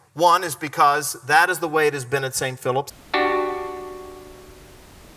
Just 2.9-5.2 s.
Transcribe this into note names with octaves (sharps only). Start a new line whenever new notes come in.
D4 F#4 G4 A5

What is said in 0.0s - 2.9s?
One is because that is the way it has been at St. Philip